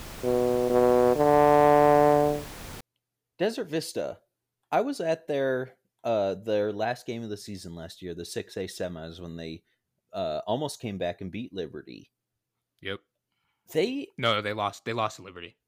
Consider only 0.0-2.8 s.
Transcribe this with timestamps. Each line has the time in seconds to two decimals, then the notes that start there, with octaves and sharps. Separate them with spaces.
0.24 B2
0.70 B2
1.16 D3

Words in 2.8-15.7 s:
Desert Vista, I was at their uh their last game of the season last year, the 6A semis when they uh almost came back and beat Liberty. Yep. They No, they lost they lost to Liberty.